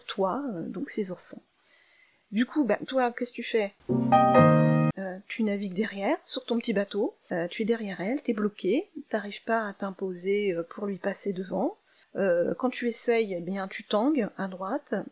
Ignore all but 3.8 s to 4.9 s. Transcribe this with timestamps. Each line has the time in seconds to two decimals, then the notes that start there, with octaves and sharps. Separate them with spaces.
3.89 C3 G3 A#3
4.12 D#5 G5
4.34 D#3 A#3 C5 D#5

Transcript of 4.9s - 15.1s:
Euh, Tu navigues derrière, sur ton petit bateau, euh, tu es derrière elle, t'es bloqué, t'arrives pas à t'imposer euh, pour lui passer devant. quand tu essayes, eh bien, tu tangues à droite,